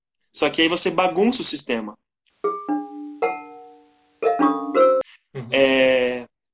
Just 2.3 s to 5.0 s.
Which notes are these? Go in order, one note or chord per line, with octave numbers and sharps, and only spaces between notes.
G#4
D4
A#4 F#5 A5
A4 A#4 D#5 F5
C#4 D4 F4 C#6 D#6
F#4 A#4 C5 E6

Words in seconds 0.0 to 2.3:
Só que aí você bagunça o sistema.